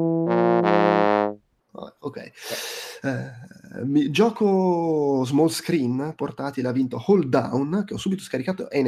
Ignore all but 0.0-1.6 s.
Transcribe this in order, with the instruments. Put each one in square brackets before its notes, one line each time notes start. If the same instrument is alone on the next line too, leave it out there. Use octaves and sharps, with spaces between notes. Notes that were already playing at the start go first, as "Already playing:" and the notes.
Already playing: [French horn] E3
[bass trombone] A#2 [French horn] F3
[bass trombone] G#2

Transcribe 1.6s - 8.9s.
Ok. Eh, gioco small screen portatile ha vinto Hold Down, che ho subito scaricato e in